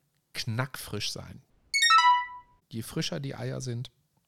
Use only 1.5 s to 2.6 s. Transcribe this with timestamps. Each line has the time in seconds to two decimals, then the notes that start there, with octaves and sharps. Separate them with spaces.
1.74 C#7
1.82 A#6
1.90 E6
1.98 B5